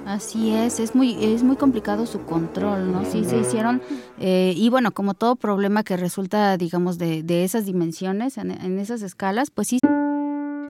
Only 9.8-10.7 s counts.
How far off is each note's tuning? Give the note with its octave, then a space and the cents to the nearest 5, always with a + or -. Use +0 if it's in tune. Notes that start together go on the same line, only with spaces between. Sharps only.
D4 -25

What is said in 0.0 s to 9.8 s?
Así es, es muy, es muy complicado su control, ¿no? Sí, se hicieron, eh, y bueno, como todo problema que resulta, digamos, de, de esas dimensiones, en, en, esas escalas, pues sí